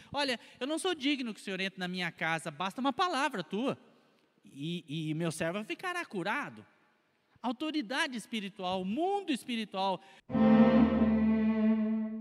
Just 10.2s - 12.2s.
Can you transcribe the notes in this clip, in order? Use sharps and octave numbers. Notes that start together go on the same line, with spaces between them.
D#2 A3 A#3 C4
A3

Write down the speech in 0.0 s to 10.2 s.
Olha, eu não sou digno que o Senhor entre na minha casa, basta uma palavra tua e, e meu servo ficará curado. Autoridade espiritual, mundo espiritual,